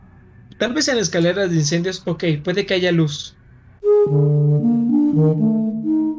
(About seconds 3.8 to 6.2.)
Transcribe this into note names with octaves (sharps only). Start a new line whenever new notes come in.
G#4
D3
A#3
D4
D#3
A3
D#4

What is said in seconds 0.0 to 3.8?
Tal vez en la escalera de incendios, ok, puede que haya luz,